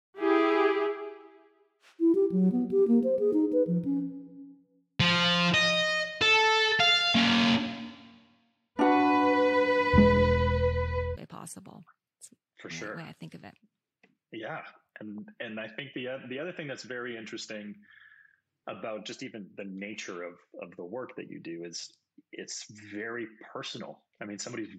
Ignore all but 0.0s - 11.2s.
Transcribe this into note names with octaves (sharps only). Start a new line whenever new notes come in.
E4 G4 G#4
E4
G4
F#3
B3
G4
A#3
C5
G#4
D#4
B4
F3
C#4
F3
D#5
A4
F5
A#3 C#4
D4 F#4 B4
E1 G#3